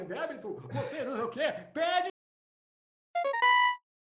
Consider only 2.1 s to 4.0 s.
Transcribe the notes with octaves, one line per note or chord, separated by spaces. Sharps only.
F5
C#5
A#5
B5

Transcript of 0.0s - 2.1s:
em débito? Você não sei o quê? Pede